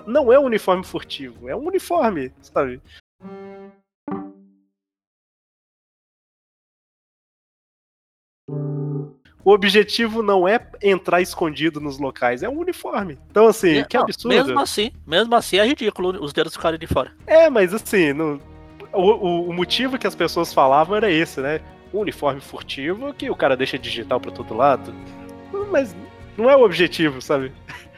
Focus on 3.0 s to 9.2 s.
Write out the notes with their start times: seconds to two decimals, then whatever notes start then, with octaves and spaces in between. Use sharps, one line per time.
3.22 G3
4.08 G3 D4
8.48 D3 C4 G4 G#4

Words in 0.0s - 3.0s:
Não é um uniforme furtivo, é um uniforme, sabe?